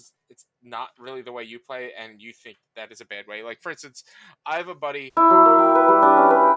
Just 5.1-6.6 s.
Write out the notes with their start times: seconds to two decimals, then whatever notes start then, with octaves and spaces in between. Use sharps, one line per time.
5.17 E4
5.30 F#3
5.46 A#3
5.58 G5
5.75 B4
5.88 G3
6.02 D4
6.17 C#4
6.30 B4
6.43 G5